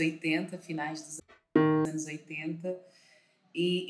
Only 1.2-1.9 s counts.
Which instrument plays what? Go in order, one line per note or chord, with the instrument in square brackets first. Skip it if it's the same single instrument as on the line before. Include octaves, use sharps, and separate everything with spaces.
[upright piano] D#3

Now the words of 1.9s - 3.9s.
anos 80. E